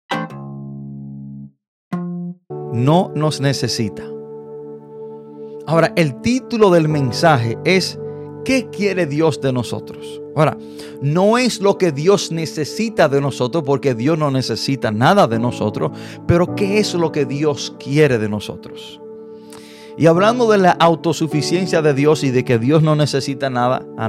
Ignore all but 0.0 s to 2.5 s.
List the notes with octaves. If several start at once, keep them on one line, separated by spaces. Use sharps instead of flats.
E3 A3 D4 C5 G5 B5
C#2
F3